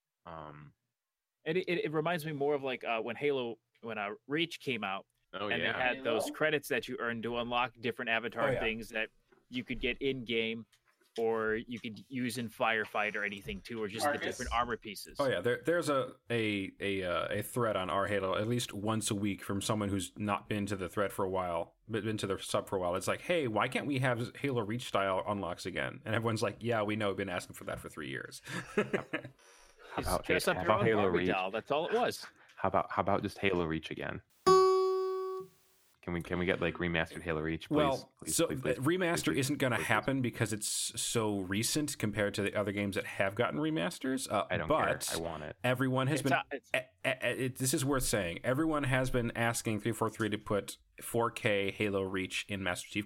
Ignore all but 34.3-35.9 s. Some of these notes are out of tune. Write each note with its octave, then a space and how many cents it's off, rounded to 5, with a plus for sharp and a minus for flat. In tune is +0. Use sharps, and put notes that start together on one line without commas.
F#4 +35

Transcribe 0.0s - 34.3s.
Um and it, it, it reminds me more of like uh when Halo when uh Reach came out Oh, and yeah. they had those credits that you earned to unlock different avatar oh, yeah. things that you could get in game or you could use in firefight or anything too, or just Marcus. the different armor pieces. Oh yeah, there, there's a a a uh, a thread on our Halo at least once a week from someone who's not been to the thread for a while, but been to the sub for a while. It's like, hey, why can't we have Halo Reach style unlocks again? And everyone's like, yeah, we know, we've been asking for that for three years. how about, how about Halo Reach? Doll. That's all it was. How about how about just Halo Reach again?